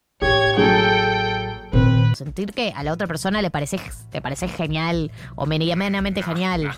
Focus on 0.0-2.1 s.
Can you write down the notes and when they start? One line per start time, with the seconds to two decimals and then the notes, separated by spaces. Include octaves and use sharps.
0.22 A1 A#3 G4 C#5 G#6
0.57 F#3 G#4 A4 G5
1.73 A#2 D#3 C4 B4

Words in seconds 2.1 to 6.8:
Sentir que a la otra persona le parece, te parece genial o medianamente genial.